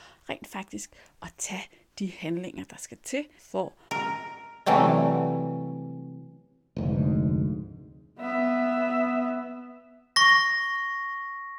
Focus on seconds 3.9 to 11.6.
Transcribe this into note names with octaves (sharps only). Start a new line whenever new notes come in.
A#4
C3 E3 F#3 G3 A3
F1 D2 G#2
B3 E5
C#6 A#6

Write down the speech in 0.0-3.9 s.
rent faktisk at tage de handlinger, der skal til for